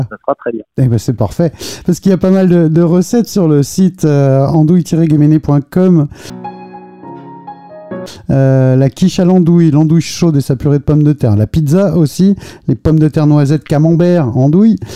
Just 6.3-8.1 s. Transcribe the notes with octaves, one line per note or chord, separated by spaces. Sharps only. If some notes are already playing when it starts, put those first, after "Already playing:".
Already playing: B2 F#3
G#5
G#5
C#3 F3 A#5
A#5
G#5
D#5
B2 F#3 C#5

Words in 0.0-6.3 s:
Ça sera très bien. Eh ben c'est parfait. Parce qu'il y a pas mal de, de recettes sur le site euh, andouille-guéméné.com.